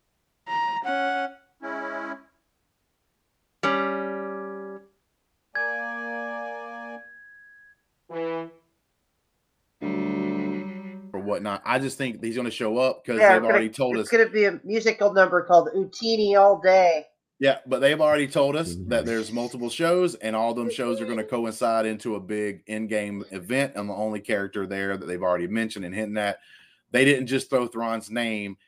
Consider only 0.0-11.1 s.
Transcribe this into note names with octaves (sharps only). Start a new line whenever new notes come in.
A#5
C#4 F#5
G#3 C#4 E4
G3 C#4
A#3 D5 G#5 G#6
E3
D2 F#3 G3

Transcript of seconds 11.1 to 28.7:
or whatnot. I just think he's going to show up because Yeah, they've already gonna- told it's us. It's going to be a musical number called Utini All Day. Yeah, but they've already told us that there's multiple shows, and all them shows are going to coincide into a big in-game event. And the only character there that they've already mentioned and hinting at, they didn't just throw Thrawn's name